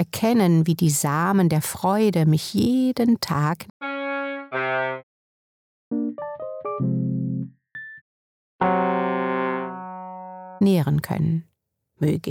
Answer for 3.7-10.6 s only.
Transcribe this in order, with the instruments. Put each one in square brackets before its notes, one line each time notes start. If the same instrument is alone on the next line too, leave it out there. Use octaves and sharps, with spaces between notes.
[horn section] C#4
C3
[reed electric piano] A#3 D4
D5 A5
C5 D#5
G#4 D5 D6
C3 F3 G#3 C4
A6
[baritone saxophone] C3 [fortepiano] F#3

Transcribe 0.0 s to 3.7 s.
erkennen, wie die Samen der Freude mich jeden Tag